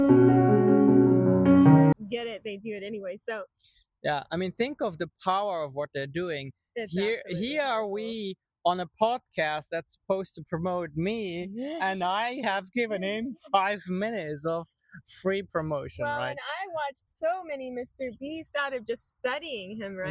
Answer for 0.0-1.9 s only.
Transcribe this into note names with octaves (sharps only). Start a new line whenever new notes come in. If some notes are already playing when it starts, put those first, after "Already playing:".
Already playing: C#4
B2
F#4
G#3
C#4
B2
F#3
F#2
C#4
D#3